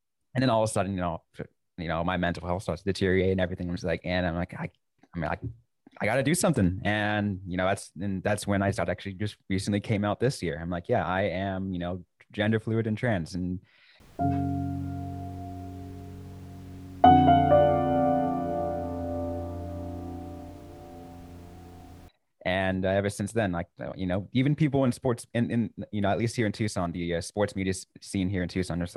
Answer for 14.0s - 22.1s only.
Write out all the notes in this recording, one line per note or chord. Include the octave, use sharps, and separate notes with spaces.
F#2 C#3 F5
F2 D3 F#5
F5
D5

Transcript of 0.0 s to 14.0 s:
and then all of a sudden you know you know my mental health starts to deteriorate and everything was like and i'm like i i mean i I got to do something. And, you know, that's, and that's when I started actually just recently came out this year. I'm like, yeah, I am, you know, gender fluid and trans. And,